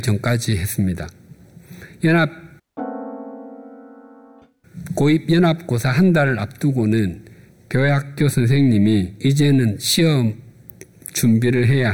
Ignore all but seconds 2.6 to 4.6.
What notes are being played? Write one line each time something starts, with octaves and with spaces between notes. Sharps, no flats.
A3 A#3 C4 C#4 B4 F#5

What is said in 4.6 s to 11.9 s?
고입 연합고사 한 달을 앞두고는 교회 학교 선생님이 이제는 시험 준비를 해야